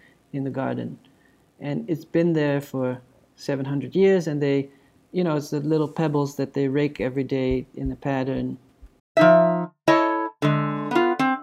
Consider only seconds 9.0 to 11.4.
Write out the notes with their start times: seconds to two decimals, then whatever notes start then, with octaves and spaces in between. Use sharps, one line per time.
9.17 F3 D#4 E5
9.88 E4 A4 C#5 D#5 A5
10.42 D3 G#3
10.91 B3 F4
11.19 C4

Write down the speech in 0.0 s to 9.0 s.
in the garden. And it's been there for 700 years, and they, you know, it's the little pebbles that they rake every day in the pattern.